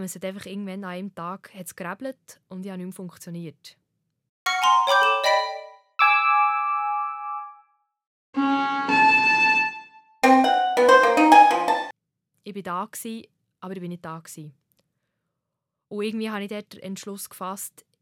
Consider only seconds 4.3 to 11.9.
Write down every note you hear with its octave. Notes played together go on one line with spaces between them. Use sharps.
F#5 C#6 F6 A#6 C#7
G#5 A#5 C6
C#5 G5 B5 D6 G6
A4 E7
D5 D#5 G5 B5 B6 D7
G#5 D6 E6
C#4
A5
C4
F#5
B3
C5
A#3
D#4
G#5
F3
A5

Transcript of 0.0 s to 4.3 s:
es hat einfach irgendwann an einem Tag hat's gerebelt und ich habe nicht mehr funktioniert.